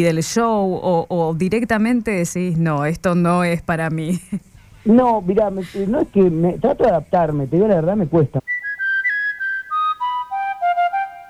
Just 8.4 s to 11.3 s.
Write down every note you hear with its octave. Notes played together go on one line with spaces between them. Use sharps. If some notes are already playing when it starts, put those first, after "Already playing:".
B6
G#6
G6
B6
G#6
G6
D#6
B5
G5
F5
F5
G5